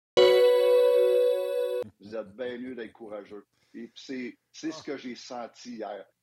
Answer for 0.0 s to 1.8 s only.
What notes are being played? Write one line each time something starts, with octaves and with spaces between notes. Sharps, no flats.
F#4 B4 C#5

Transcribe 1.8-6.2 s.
vous êtes bien mieux d'être courageux. Et c'est, c'est ce que j'ai senti hier.